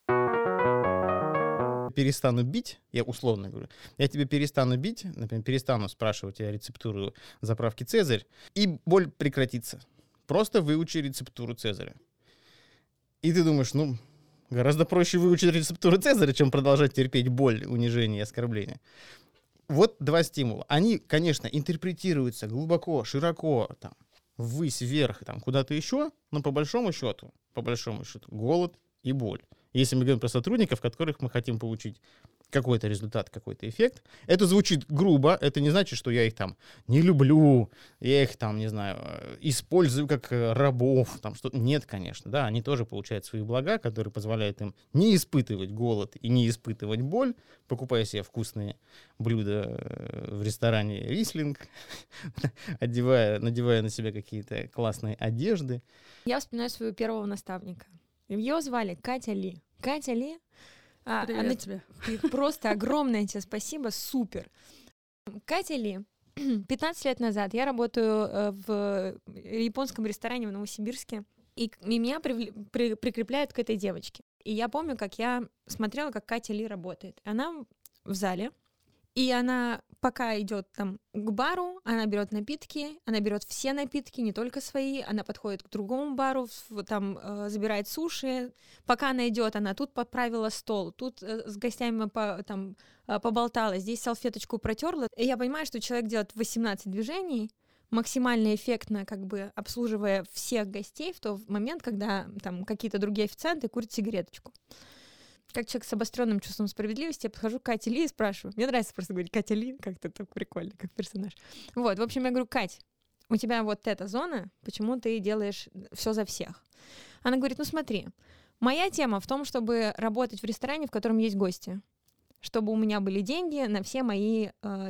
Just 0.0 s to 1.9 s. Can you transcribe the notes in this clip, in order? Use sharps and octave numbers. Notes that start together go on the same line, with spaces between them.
B2 F#4
A#3
A#4
F#3
B4
B2
F#2 C#5
F#3
D#5
D#3
C#5
A#3
B2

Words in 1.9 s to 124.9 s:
перестану бить, я условно говорю, я тебя перестану бить, например, перестану спрашивать тебя рецептуру заправки Цезарь, и боль прекратится. Просто выучи рецептуру Цезаря. И ты думаешь, ну, гораздо проще выучить рецептуру Цезаря, чем продолжать терпеть боль, унижение и оскорбление. Вот два стимула. Они, конечно, интерпретируются глубоко, широко, там, ввысь, вверх, там, куда-то еще, но по большому счету, по большому счету, голод и боль. Если мы говорим про сотрудников, которых мы хотим получить какой-то результат, какой-то эффект. Это звучит грубо, это не значит, что я их там не люблю, я их там, не знаю, э, использую как э, рабов, там что Нет, конечно, да, они тоже получают свои блага, которые позволяют им не испытывать голод и не испытывать боль, покупая себе вкусные блюда э, в ресторане Рислинг, одевая, надевая на себя какие-то классные одежды. Я вспоминаю своего первого наставника. Ее звали Катя Ли. Катя Ли. А, Привет она- тебе. просто огромное тебе спасибо, супер. Катя Ли, 15 лет назад я работаю э, в японском ресторане в Новосибирске, и, меня привле- при- прикрепляют к этой девочке. И я помню, как я смотрела, как Катя Ли работает. Она в зале, и она пока идет там к бару, она берет напитки, она берет все напитки, не только свои, она подходит к другому бару, там э, забирает суши. Пока она идет, она тут поправила стол, тут э, с гостями по, там э, поболтала, здесь салфеточку протерла. И я понимаю, что человек делает 18 движений, максимально эффектно, как бы обслуживая всех гостей в тот момент, когда там какие-то другие официанты курят сигареточку как человек с обостренным чувством справедливости, я подхожу к Кате Ли и спрашиваю. Мне нравится просто говорить Катя Ли, как-то так прикольно, как персонаж. Вот, в общем, я говорю, Кать, у тебя вот эта зона, почему ты делаешь все за всех? Она говорит, ну смотри, моя тема в том, чтобы работать в ресторане, в котором есть гости, чтобы у меня были деньги на все мои э,